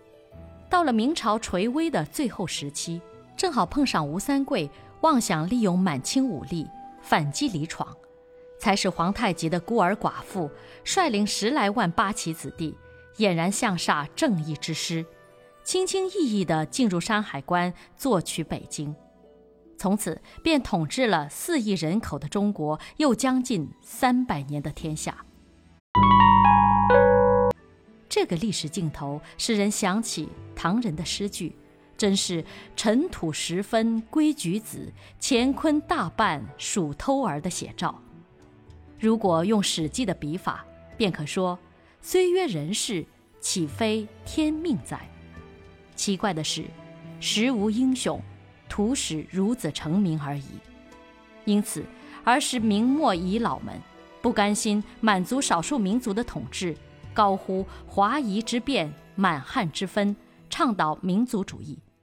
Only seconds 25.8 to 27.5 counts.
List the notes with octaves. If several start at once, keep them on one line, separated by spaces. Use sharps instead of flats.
G#1 G#2 G3 B5
C#6
B5
A#5
G#5
B4
C#5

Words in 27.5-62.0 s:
这个历史镜头使人想起唐人的诗句。真是尘土十分归举子，乾坤大半属偷儿的写照。如果用《史记》的笔法，便可说：“虽曰人事，岂非天命哉？”奇怪的是，时无英雄，徒使孺子成名而已。因此，儿时明末遗老们不甘心满足少数民族的统治，高呼华夷之变、满汉之分，倡导民族主义。